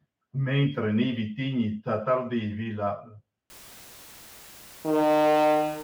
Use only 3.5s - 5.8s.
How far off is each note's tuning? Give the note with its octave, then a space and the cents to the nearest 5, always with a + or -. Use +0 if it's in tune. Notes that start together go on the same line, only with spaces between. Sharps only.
D#3 -35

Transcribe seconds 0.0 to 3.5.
mentre nei vitigni tardivi la,